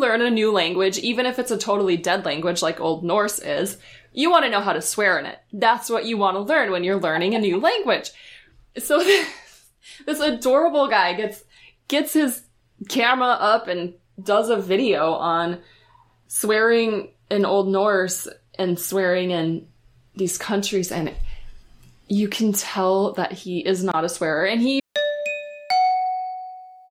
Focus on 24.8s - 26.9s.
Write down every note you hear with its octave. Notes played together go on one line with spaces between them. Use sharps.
D5
D#7
F#5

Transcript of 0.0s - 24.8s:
learn a new language, even if it's a totally dead language like Old Norse is, you want to know how to swear in it. That's what you want to learn when you're learning a new language. So this adorable guy gets gets his camera up and does a video on swearing in Old Norse and swearing in these countries and you can tell that he is not a swearer and he